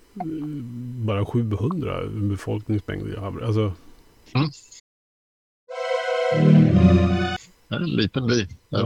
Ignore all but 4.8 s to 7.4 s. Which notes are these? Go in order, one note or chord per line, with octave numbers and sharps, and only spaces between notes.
B4 C5 E5 F#5 C6
A#2 D#3 G3
F2 F#3 F4 D5 D#6
F#5 D#6 F#6 A6